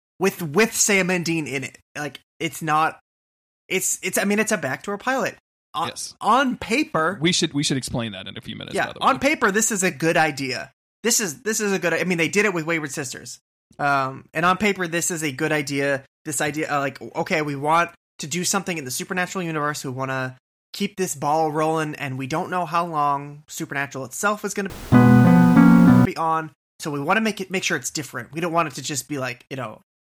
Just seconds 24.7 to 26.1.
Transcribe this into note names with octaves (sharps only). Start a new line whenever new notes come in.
B2 G#3 B3
F3 B3
F3 A#3 C#4
B2 F#3 B3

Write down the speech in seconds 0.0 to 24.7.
with with Sam and Dean in it. Like it's not. It's it's. I mean, it's a backdoor pilot. On, Yes. on paper, We should we should explain that in a few minutes. yeah. by the On paper, this is a good idea. This is this is a good. I mean, they did it with Wayward Sisters. Um, and on paper, this is a good idea. This idea, uh, like, okay, we want to do something in the supernatural universe. We want to keep this ball rolling, and we don't know how long supernatural itself is going to